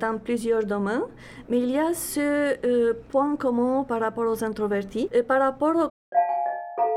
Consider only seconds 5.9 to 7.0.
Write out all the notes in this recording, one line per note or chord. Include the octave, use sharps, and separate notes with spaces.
D5 F5 A5
G#5
D#5
A4 F5 A#5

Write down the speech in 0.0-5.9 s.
dans plusieurs domaines, mais il y a ce point commun par rapport aux introvertis et par rapport à